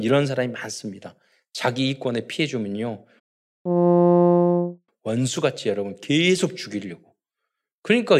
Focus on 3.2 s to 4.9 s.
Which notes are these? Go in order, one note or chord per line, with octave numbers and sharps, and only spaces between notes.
F3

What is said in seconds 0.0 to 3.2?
이런 사람이 많습니다. 자기 이권에 피해 주면요